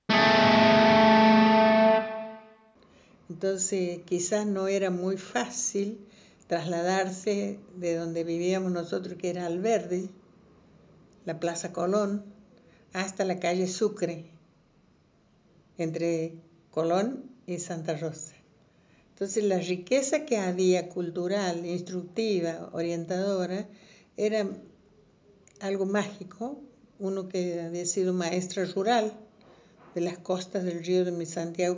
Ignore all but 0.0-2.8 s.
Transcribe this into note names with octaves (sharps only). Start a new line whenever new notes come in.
A3 G#4